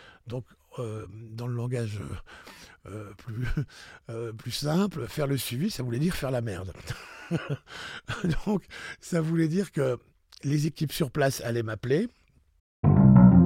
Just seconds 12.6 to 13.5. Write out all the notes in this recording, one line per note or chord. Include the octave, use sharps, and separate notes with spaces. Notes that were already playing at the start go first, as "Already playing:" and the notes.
G1
C2
B1
F2